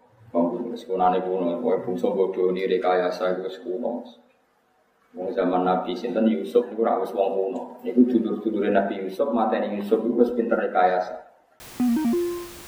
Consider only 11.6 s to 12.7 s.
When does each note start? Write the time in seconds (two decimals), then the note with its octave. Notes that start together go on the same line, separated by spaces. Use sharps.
11.80 B3
11.88 A#3
11.96 D#4
12.05 A#3
12.13 F4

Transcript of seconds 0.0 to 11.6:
pembunuh. Sekunane kuno, kowe bungsu bodoh ini rekayasa itu sekuno. Wong zaman Nabi sinten Yusuf ora wis wong kuno. Niku dulur-dulure Nabi Yusuf mateni Yusuf iku wis pinter rekayasa.